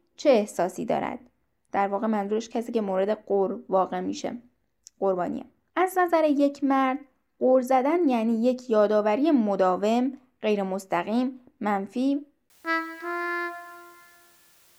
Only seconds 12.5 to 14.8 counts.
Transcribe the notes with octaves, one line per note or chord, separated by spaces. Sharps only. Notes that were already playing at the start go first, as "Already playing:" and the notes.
E4
F4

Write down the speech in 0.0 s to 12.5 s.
چه احساسی دارد؟ در واقع منظورش کسی که مورد قر واقع میشه. قربانی. از نظر یک مرد قور زدن یعنی یک یادآوری مداوم، غیر مستقیم، منفی.